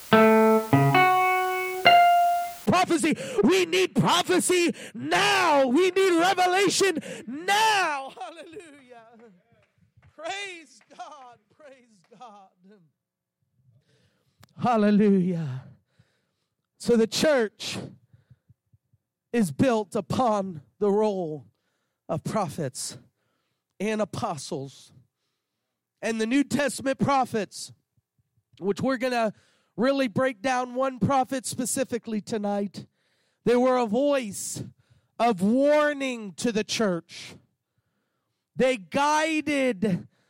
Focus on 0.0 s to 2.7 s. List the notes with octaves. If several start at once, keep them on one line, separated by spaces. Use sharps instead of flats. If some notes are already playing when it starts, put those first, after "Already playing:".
A3
C#3
F#4
F5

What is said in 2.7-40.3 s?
prophecy. We need prophecy now. We need revelation now. Hallelujah. Praise God. Praise God. Hallelujah. So the church is built upon the role of prophets and apostles. And the New Testament prophets, which we're going to really break down one prophet specifically tonight, they were a voice of warning to the church. They guided